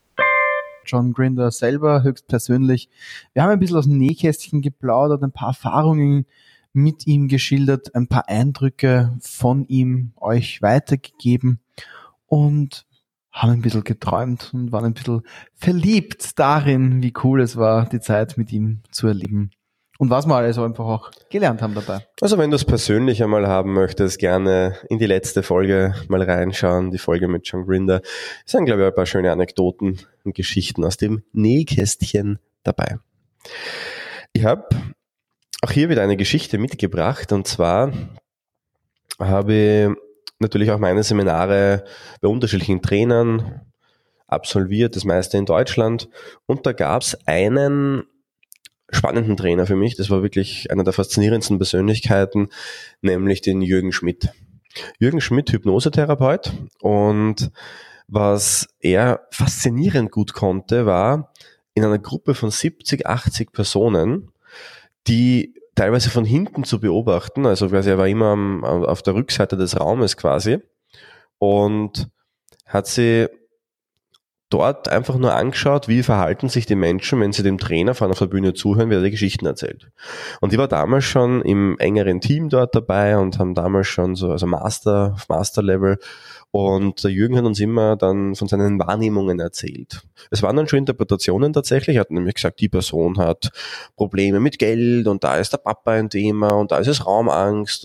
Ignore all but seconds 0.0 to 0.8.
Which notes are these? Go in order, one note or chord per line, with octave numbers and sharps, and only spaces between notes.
C5 D5 C6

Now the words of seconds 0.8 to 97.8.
John Grinder selber höchstpersönlich. Wir haben ein bisschen aus dem Nähkästchen geplaudert, ein paar Erfahrungen mit ihm geschildert, ein paar Eindrücke von ihm euch weitergegeben und haben ein bisschen geträumt und waren ein bisschen verliebt darin, wie cool es war, die Zeit mit ihm zu erleben. Und was wir alles einfach auch gelernt haben dabei. Also wenn du es persönlich einmal haben möchtest, gerne in die letzte Folge mal reinschauen, die Folge mit John Grinder. Es sind, glaube ich, ein paar schöne Anekdoten und Geschichten aus dem Nähkästchen dabei. Ich habe auch hier wieder eine Geschichte mitgebracht und zwar habe ich natürlich auch meine Seminare bei unterschiedlichen Trainern absolviert, das meiste in Deutschland und da gab es einen spannenden Trainer für mich. Das war wirklich einer der faszinierendsten Persönlichkeiten, nämlich den Jürgen Schmidt. Jürgen Schmidt, Hypnosetherapeut. Und was er faszinierend gut konnte, war in einer Gruppe von 70, 80 Personen, die teilweise von hinten zu beobachten, also quasi er war immer auf der Rückseite des Raumes quasi und hat sie dort einfach nur angeschaut, wie verhalten sich die Menschen, wenn sie dem Trainer vorne auf der Bühne zuhören, wie er die Geschichten erzählt. Und ich war damals schon im engeren Team dort dabei und haben damals schon so, also Master, auf Master-Level und der Jürgen hat uns immer dann von seinen Wahrnehmungen erzählt. Es waren dann schon Interpretationen tatsächlich. Er hat nämlich gesagt, die Person hat Probleme mit Geld und da ist der Papa ein Thema und da ist es Raumangst